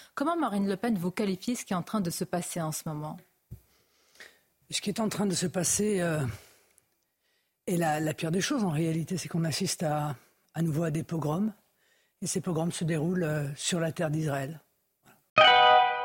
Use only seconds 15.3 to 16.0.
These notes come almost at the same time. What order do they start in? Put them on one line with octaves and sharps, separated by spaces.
D#5 G5 F#5 B4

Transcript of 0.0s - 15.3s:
comment Marine Le Pen vous qualifie ce qui est en train de se passer en ce moment? Ce qui est en train de se passer euh, est la pire des choses en réalité, c'est qu'on assiste à à nouveau à des pogroms. Et ces pogroms se déroulent euh, sur la terre d'Israël